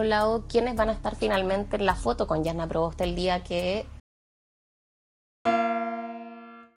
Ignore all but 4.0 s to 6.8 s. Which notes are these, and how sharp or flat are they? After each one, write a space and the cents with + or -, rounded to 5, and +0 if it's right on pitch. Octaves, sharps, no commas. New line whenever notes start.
A#3 +0 F4 -40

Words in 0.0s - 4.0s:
lado, quiénes van a estar finalmente en la foto con Yasna Proboste el día que